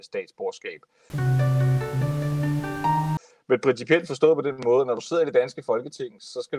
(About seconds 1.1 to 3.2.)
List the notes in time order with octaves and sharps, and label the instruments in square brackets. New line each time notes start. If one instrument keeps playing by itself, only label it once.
[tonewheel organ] D3
[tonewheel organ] C3 [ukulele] F#4
[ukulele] D5
F#4
A4
[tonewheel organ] C3
[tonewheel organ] D3 [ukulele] D5
[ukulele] D5
D4
G4
[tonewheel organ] D#3 [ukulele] A#5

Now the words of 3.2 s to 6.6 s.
Men principielt forstået på den måde, når du sidder i det danske folketing, så skal